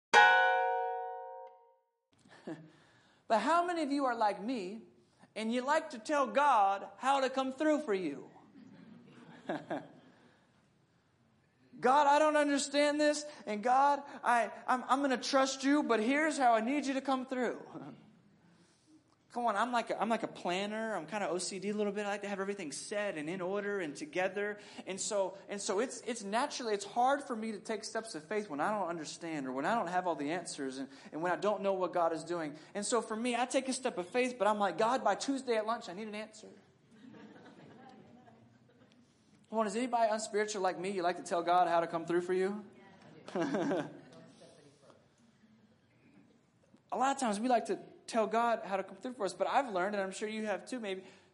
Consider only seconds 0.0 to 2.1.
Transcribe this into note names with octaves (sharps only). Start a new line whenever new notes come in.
A#4 C5 F#5 G#5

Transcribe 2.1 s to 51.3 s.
but how many of you are like me and you like to tell God how to come through for you? God, I don't understand this, and God, I, I'm, I'm going to trust you, but here's how I need you to come through. Come on, I'm like a, I'm like a planner. I'm kind of OCD a little bit. I like to have everything set and in order and together. And so and so it's it's naturally it's hard for me to take steps of faith when I don't understand or when I don't have all the answers and, and when I don't know what God is doing. And so for me, I take a step of faith, but I'm like, God, by Tuesday at lunch, I need an answer. Come on, is anybody unspiritual like me? You like to tell God how to come through for you? a lot of times we like to tell God how to come through for us. But I've learned, and I'm sure you have too, maybe,